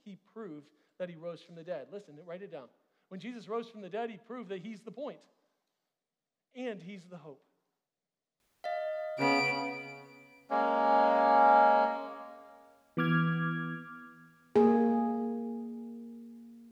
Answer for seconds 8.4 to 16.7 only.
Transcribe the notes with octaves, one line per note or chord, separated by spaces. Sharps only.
D#5 F5
C#3 B3 C#4 B6 D7
G#3 A#3 C#4
E3 B3 D6 F6 G#6
A#3 G#4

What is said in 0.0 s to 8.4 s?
He proved that he rose from the dead. Listen, write it down. When Jesus rose from the dead, he proved that he's the point, and he's the hope.